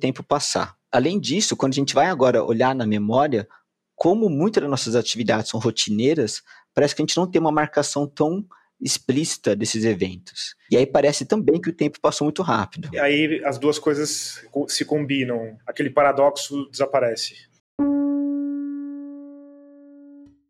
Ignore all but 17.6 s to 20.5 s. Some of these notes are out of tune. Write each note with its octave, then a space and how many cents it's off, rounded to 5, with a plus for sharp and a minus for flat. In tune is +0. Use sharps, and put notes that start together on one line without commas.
C#4 +45